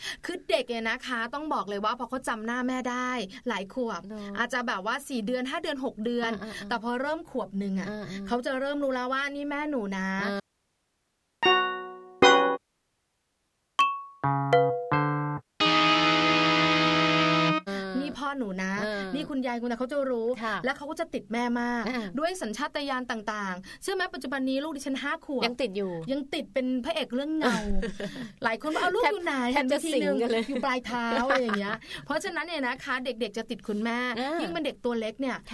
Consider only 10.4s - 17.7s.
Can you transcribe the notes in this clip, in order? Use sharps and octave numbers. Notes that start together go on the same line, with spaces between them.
F#4 A#5
C#4 F#4 G4 B4 C6 D#6
C#6 E7
C#3
B4 F5
D3 C5
E3 D#4 G#4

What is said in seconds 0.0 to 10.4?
คือเด็กเนี่ยนะคะ ต้องบอกเลยว่าพอเขาจาหน้าแม่ได้หลายขวบ อาจจะแบบว่า4เดือน5เดือน 6 เดือน แต่พอเริ่มขวบหนึ่งอะเขาจะเริ่มรู้แล้วว่านี่แม่หนูนะ